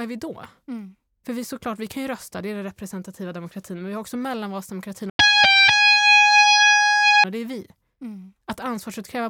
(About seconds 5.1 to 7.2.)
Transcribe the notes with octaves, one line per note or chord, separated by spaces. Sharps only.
G#5
G5
G#5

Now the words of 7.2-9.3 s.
och det är vi. Mm. Att ansvarsutkräva